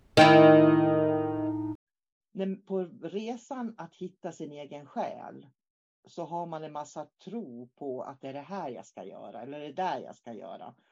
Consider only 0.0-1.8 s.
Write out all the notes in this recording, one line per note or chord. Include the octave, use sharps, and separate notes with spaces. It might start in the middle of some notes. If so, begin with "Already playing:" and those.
A2 D#3 D#4 E4 G5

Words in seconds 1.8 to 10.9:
när, på resan att hitta sin egen själ så har man en massa tro på att det är det här jag ska göra eller det är där jag ska göra.